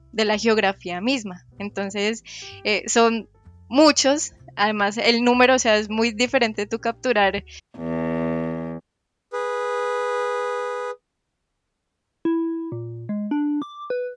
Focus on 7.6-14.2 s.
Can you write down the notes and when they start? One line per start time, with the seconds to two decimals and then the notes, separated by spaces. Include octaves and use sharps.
7.77 E2
9.33 G#4 B4
12.25 E4
12.72 A#2
13.09 G#3
13.31 D4
13.62 D6
13.90 B4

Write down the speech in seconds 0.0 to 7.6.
la geografía misma. Entonces, eh, son muchos además el número, o sea, es muy diferente tú capturar,